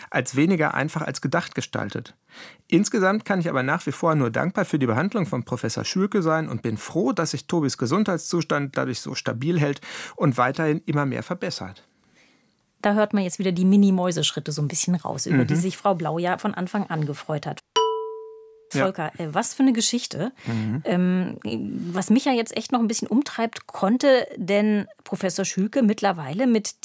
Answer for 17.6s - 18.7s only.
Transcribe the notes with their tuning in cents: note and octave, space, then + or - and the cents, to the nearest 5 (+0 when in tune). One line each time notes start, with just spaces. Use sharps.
A4 +10 B5 +0